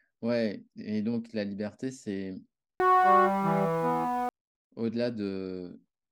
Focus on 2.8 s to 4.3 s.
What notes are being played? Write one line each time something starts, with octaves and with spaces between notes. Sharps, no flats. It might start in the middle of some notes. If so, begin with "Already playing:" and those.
Already playing: F#4
G3
E3
B3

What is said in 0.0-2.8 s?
Ouais, et donc la liberté, c'est